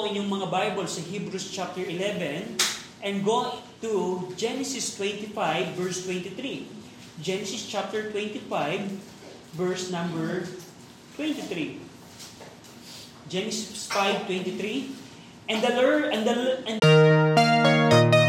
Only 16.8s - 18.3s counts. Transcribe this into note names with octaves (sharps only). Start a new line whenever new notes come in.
D#3 A#4
D#3
A#3 F5
D#3 C#5
A#2 D#5
D#5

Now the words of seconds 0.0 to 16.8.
inyong mga Bible sa Hebrews chapter 11 and go to Genesis 25 verse 23. Genesis chapter 25 verse number 23. Genesis 5:23 And the Lord and the and